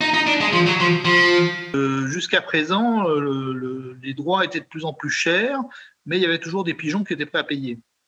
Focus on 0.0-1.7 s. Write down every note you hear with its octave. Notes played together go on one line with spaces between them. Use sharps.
D#4
D#4
D4
G#3
F3
F#3
F3
F3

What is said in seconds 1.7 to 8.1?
jusqu'à présent, les droits étaient de plus en plus chers, mais il y avait toujours des pigeons qui étaient prêts à payer,